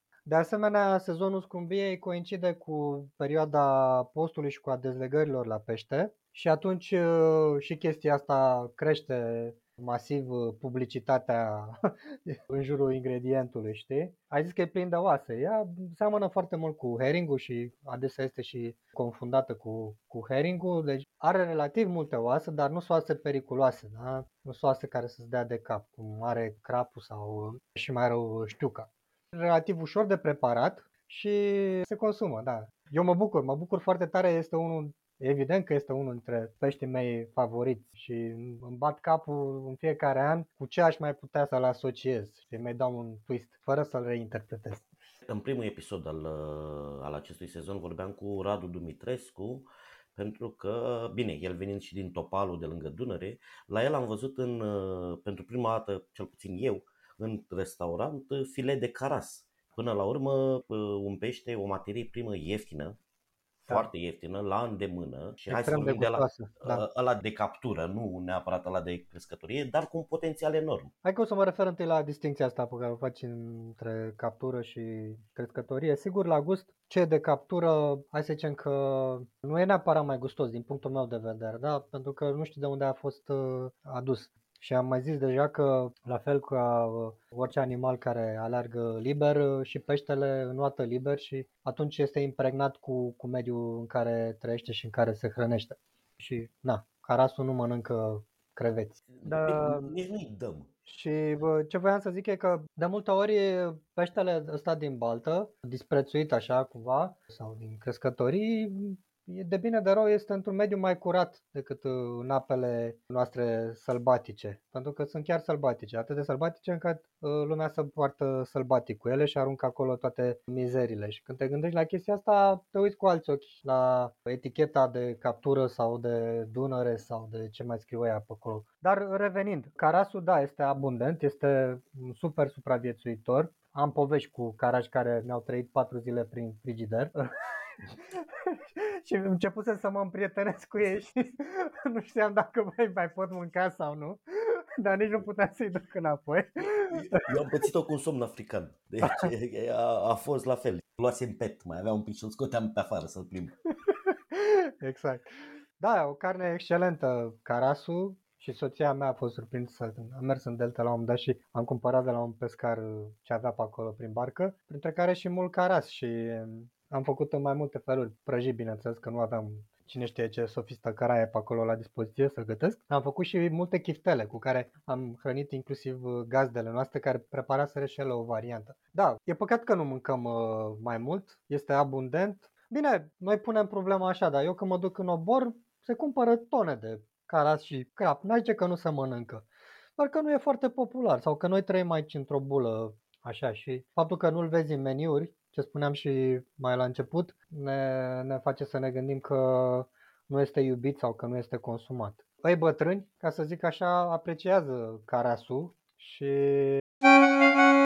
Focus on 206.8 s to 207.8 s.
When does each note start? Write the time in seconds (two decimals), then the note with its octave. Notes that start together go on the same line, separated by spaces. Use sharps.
207.03 C#4 G5
207.22 F#5
207.29 C#4
207.41 F5
207.52 C#4
207.58 F#5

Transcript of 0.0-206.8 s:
De asemenea, sezonul scrumbiei coincide cu perioada postului și cu a dezlegărilor la pește și atunci uh, și chestia asta crește masiv uh, publicitatea în jurul ingredientului, știi? Ai zis că e plin de oase. Ea seamănă foarte mult cu heringul și adesea este și confundată cu, cu heringul. Deci are relativ multe oase, dar nu sunt oase periculoase, da? Nu sunt oase care să-ți dea de cap, cum are crapul sau și mai rău știuca. Relativ ușor de preparat și se consumă, da. Eu mă bucur, mă bucur foarte tare, este unul Evident că este unul dintre peștii mei favoriți și îmi bat capul în fiecare an cu ce aș mai putea să-l asociez și mai dau un twist fără să-l reinterpretez. În primul episod al, uh, al acestui sezon vorbeam cu Radu Dumitrescu pentru că, bine, el venind și din Topalul de lângă Dunăre, la el am văzut în, uh, pentru prima dată, cel puțin eu, în restaurant, uh, file de caras. Până la urmă, un pește, o materie primă ieftină, Da. foarte ieftină, la îndemână și hai să Extrem de vorbim de la, gustoasă. Da. ăla de captură, nu neapărat ăla de crescătorie, dar cu un potențial enorm. Hai că o să mă refer întâi la distinția asta pe care o faci între captură și crescătorie. Sigur, la gust, ce e de captură, hai să zicem că nu e neapărat mai gustos din punctul meu de vedere, da? pentru că nu știu de unde a fost uh, adus. Și am mai zis deja că, la fel ca uh, orice animal care alergă liber, uh, și peștele înoată liber și atunci este impregnat cu, cu mediul în care trăiește și în care se hrănește. Și, na, carasul nu mănâncă creveți. Da. Bine, Nici nu-i dăm. Și bă, ce voiam să zic e că de multe ori peștele ăsta din baltă, disprețuit așa cumva, sau din crescătorii, e de bine de rău este într-un mediu mai curat decât uh, în apele noastre sălbatice. Pentru că sunt chiar sălbatice, atât de sălbatice încât uh, lumea se poartă sălbatic cu ele și aruncă acolo toate mizerile. Și când te gândești la chestia asta, te uiți cu alți ochi la eticheta de captură sau de dunăre sau de ce mai scriu ea pe acolo. Dar revenind, carasul, da, este abundent, este un super supraviețuitor. Am povești cu carași care mi-au trăit patru zile prin frigider și început să mă împrietenesc cu ei și nu știam dacă mai, mai pot mânca sau nu, dar nici nu puteam să-i duc înapoi. Eu am pățit-o cu un somn african, deci a, a fost la fel. Luasem pet, mai avea un pic și îl scoteam pe afară să-l plimb. exact. Da, o carne excelentă, carasul, și soția mea a fost surprinsă. Am mers în Delta la un moment dat și am cumpărat de la un pescar ce avea pe acolo prin barcă, printre care și mult caras și am făcut în mai multe feluri. Prăjit, bineînțeles, că nu aveam cine știe ce sofistă caraie pe acolo la dispoziție să gătesc. Am făcut și multe chiftele cu care am hrănit inclusiv gazdele noastre care preparaseră și ele o variantă. Da, e păcat că nu mâncăm uh, mai mult, este abundent. Bine, noi punem problema așa, dar eu când mă duc în obor, se cumpără tone de caras și crap. N-ai ce că nu se mănâncă. Doar că nu e foarte popular sau că noi trăim aici într-o bulă așa și faptul că nu-l vezi în meniuri, ce spuneam și mai la început, ne, ne face să ne gândim că nu este iubit sau că nu este consumat. Păi bătrâni, ca să zic așa, apreciază carasul și